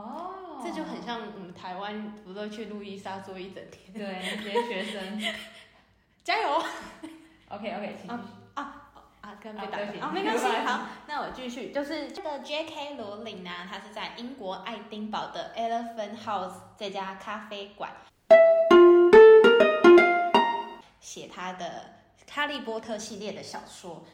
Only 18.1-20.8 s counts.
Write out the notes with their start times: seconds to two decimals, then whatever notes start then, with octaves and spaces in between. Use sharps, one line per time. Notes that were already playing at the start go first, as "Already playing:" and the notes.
18.30 E5
18.71 F4
19.13 A4
19.44 A#4
19.60 D#5
19.84 F4
19.98 F5
20.34 A#5